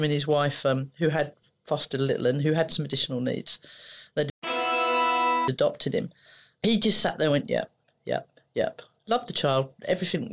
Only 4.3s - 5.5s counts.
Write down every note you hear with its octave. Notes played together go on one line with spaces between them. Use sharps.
B3 E4 F4 E6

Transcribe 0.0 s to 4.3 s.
and his wife, um, who had fostered a little and who had some additional needs. They'd